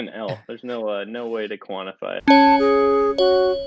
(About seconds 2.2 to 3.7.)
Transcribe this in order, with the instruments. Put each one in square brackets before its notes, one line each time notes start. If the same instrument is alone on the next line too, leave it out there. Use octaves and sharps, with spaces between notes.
[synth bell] C#4 C#5 [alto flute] A5
[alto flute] G#4
[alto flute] F#4 [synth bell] C#5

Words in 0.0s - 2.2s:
an L. There's no uh, no way to quantify